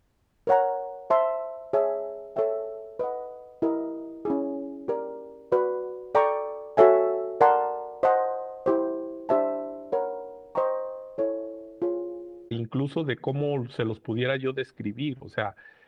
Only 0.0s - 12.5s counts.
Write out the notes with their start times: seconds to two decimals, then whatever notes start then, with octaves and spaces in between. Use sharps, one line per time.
0.47 A#4 C#5 F#5 A#5
1.10 C5 E5 A5 C6
1.73 G#4 C#5 E5 A5
2.36 A4 C#5 E5 G5
2.99 B4 D#5 F#5
3.62 E4 G4 A#4 D#5
4.25 C#4 E4 G#4
4.88 G4 A#4 D5
5.52 F#4 B4 D5
6.15 A4 D5 G5 A#5 C#6
6.77 F#4 A4 C#5 E5 G#5
7.41 A#4 D5 F#5 A5 C6
8.03 C5 D#5 F#5 A5 C6
8.66 E4 G4 C5
9.29 D4 G4 C5 E5 A5
9.92 A#4 C#5 F#5 B5
10.55 C5 D#5 G5 A#5 C#6
11.18 E4 A4 C#5
11.82 F4 G#4 C#5